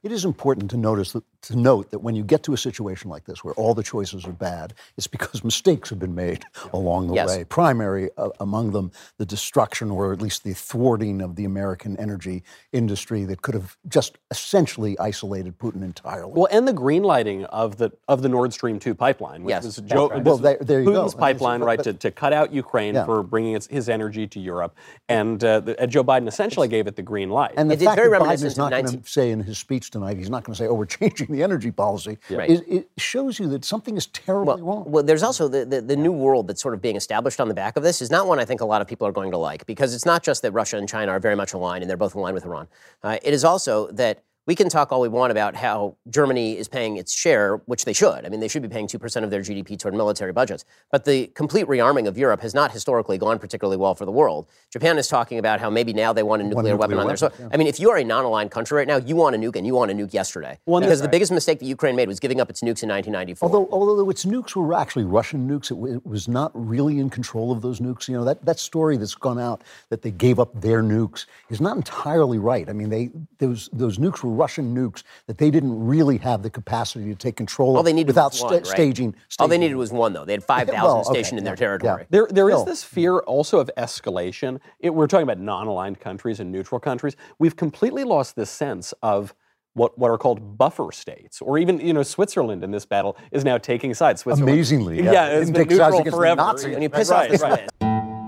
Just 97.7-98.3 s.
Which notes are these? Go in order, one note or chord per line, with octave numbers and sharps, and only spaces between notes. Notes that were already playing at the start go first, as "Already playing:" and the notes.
A2